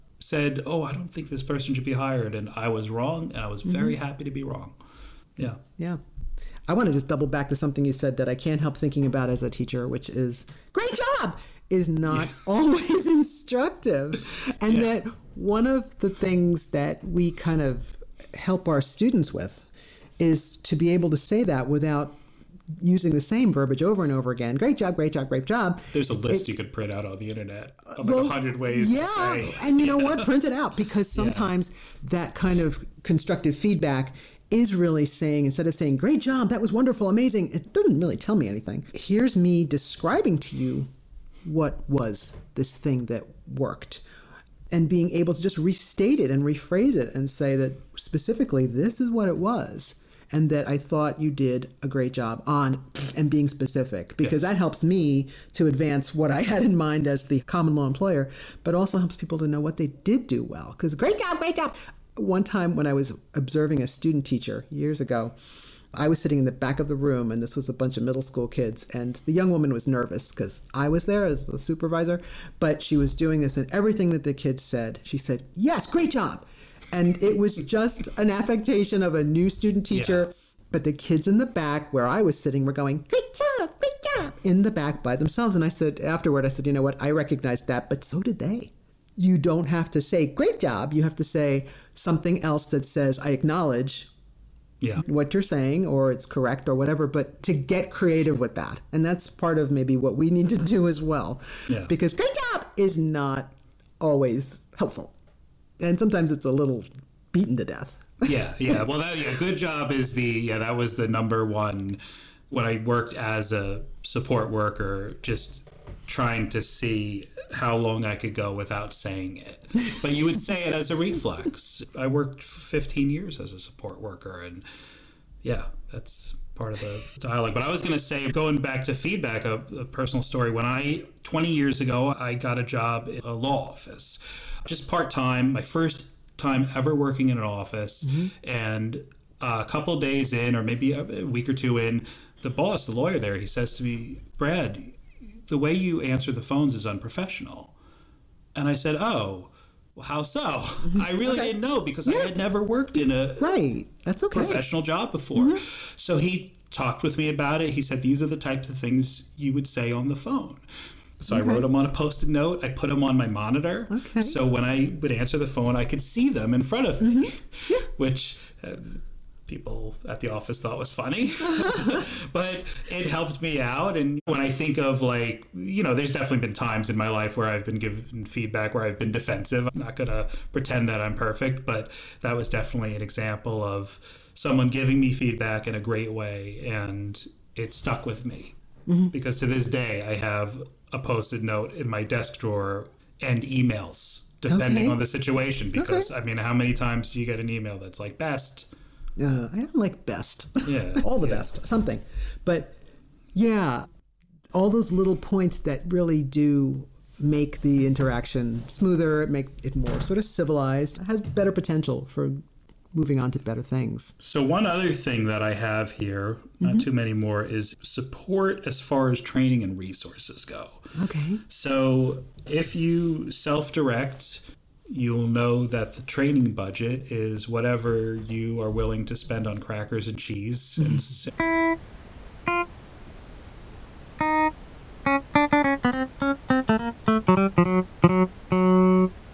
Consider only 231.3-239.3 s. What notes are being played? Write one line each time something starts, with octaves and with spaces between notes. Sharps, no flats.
E4
F4
D#4
C#4
D4
D4
C#4
B3
C4
C#4
C4
A3
A#3
A3
F#3
G3
F3
F#3
F3
F#3
F#3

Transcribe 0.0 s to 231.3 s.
said, "Oh, I don't think this person should be hired," and I was wrong, and I was mm-hmm. very happy to be wrong. Yeah. Yeah. I want to just double back to something you said that I can't help thinking about as a teacher, which is great job is not always instructive. And Yeah. that one of the things that we kind of help our students with is to be able to say that without using the same verbiage over and over again. Great job, great job, great job. There's a list you could print out on the internet of like Well, a hundred ways yeah, to say. and you know what? Print it out because sometimes that kind of constructive feedback is really saying instead of saying "great job, that was wonderful, amazing," it doesn't really tell me anything. Here's me describing to you what was this thing that worked. And being able to just restate it and rephrase it and say that specifically, this is what it was. And that I thought you did a great job on and being specific because Yes. that helps me to advance what I had in mind as the common law employer, but also helps people to know what they did do well. Because great job, great job. One time when I was observing a student teacher years ago, I was sitting in the back of the room, and this was a bunch of middle school kids. And the young woman was nervous because I was there as the supervisor, but she was doing this, and everything that the kids said, she said, Yes, great job. And it was just an affectation of a new student teacher. Yeah. But the kids in the back where I was sitting were going, Great job, great job, in the back by themselves. And I said, afterward, I said, You know what? I recognized that, but so did they. You don't have to say, Great job. You have to say something else that says, I acknowledge Yeah. what you're saying or it's correct or whatever, but to get creative with that. And that's part of maybe what we need to do as well. Yeah. Because great job is not always helpful. And sometimes it's a little beaten to death. yeah, yeah. Well, that yeah, good job is the yeah that was the number one when I worked as a support worker, just trying to see how long I could go without saying it. But you would say it as a reflex. I worked 15 years as a support worker, and yeah, that's part of the dialogue. But I was going to say, going back to feedback, a, a, personal story. When I, 20 years ago, I got a job in a law office, just part time, my first time ever working in an office. Mm-hmm. And a couple days in, or maybe a week or two in, the boss, the lawyer there, he says to me, Brad, the way you answer the phones is unprofessional. And I said, Oh, well, how so? I really okay. didn't know because yeah. I had never worked in a right. That's okay. professional job before. Mm-hmm. So he talked with me about it. He said these are the types of things you would say on the phone. So okay. I wrote them on a post-it note. I put them on my monitor. Okay. So when I would answer the phone, I could see them in front of me, mm-hmm. yeah. which uh, people at the office thought was funny, but it helped me out. And when I think of like, you know, there's definitely been times in my life where I've been given feedback where I've been defensive. I'm not going to pretend that I'm perfect, but that was definitely an example of someone giving me feedback in a great way. And it stuck with me mm-hmm. because to this day, I have a post-it note in my desk drawer and emails depending okay. on the situation because okay. i mean how many times do you get an email that's like best uh, I don't like best. Yeah. all the yeah. best, something. But yeah, all those little points that really do make the interaction smoother, make it more sort of civilized, has better potential for moving on to better things. So, one other thing that I have here, not mm-hmm. too many more, is support as far as training and resources go. Okay. So, if you self direct, you'll know that the training budget is whatever you are willing to spend on crackers and cheese and, mm-hmm.